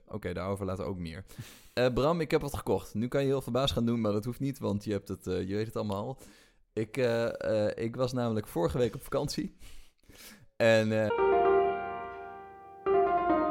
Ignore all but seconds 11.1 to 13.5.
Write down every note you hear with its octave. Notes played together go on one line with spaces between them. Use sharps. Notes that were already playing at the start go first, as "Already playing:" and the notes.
Already playing: A#4
G4
F4
G4
G4
F4
F4
F4
D#4